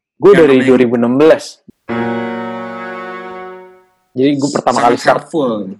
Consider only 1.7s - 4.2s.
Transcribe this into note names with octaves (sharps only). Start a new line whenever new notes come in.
A#2 F#3